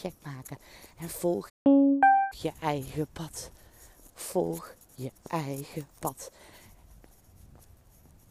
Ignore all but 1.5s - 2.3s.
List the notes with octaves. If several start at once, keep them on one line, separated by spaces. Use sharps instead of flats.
C#4
G5